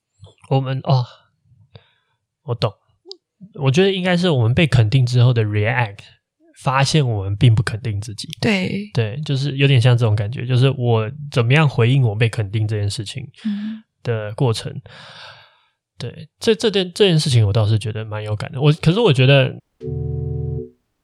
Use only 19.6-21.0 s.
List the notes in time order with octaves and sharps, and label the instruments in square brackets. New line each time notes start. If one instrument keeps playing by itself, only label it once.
[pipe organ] E2 B2 D3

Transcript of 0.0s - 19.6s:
哦、我们哦，我懂。我觉得应该是我们被肯定之后的 react，发现我们并不肯定自己。对对，就是有点像这种感觉，就是我怎么样回应我被肯定这件事情的过程。嗯对，这这件这件事情，我倒是觉得蛮有感的。我可是我觉得，